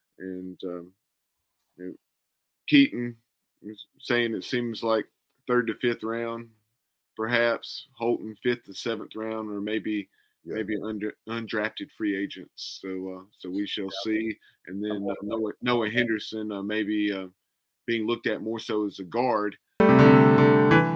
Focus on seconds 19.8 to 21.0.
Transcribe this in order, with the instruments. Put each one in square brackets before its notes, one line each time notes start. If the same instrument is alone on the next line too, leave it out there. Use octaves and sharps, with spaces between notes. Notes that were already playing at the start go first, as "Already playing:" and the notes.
Already playing: [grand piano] G3 A3
C3
D3
C3
D3
E3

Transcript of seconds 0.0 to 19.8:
And um, you know, Keaton was saying it seems like third to fifth round, perhaps Holton fifth to seventh round, or maybe Yeah. maybe under undrafted free agents. So uh, so we shall see. And then uh, Noah, Noah Henderson uh, maybe uh, being looked at more so as a guard